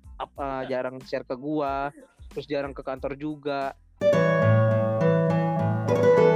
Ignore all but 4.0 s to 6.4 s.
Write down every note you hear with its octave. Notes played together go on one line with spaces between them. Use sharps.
D5
E3 C#5
A2
A2
E3
E3
A2
E2 B4
C#5
B4
E3 A4